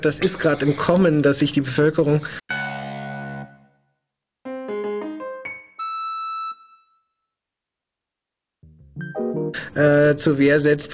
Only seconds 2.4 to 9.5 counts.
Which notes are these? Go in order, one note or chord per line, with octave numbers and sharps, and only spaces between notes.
C#2 F#5
C4
G#3
G#3
D#4
C5
C#7
E6
D#2
C#2
D3 F3 G6
A#3 F#4 G#4 B4 D#5 G5
D#3 G3 D4 F4 A#4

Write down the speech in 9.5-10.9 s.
äh, zur Wehr setzt.